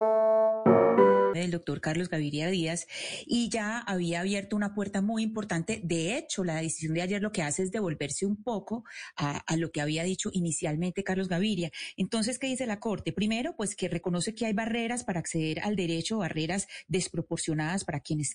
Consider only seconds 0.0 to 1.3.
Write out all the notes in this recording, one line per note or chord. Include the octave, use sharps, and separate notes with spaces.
A3
A#1 F#2 F#3
G3 B4